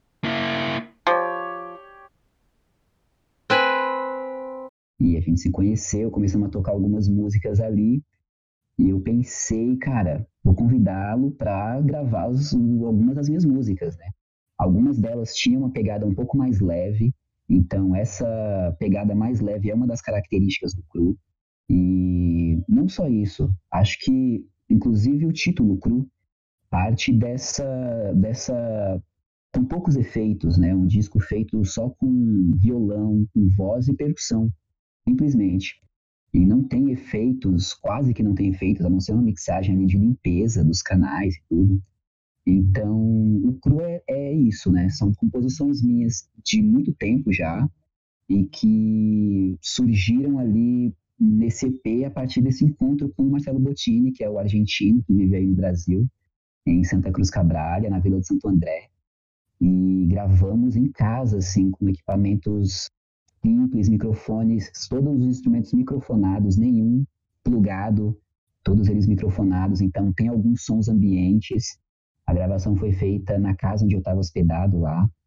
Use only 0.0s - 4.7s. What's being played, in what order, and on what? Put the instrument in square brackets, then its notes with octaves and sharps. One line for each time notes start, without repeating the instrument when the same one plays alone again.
[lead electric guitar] A#3 E4
[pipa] F3 [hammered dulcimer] G4 C#5
[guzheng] C4 B4 G#5 B5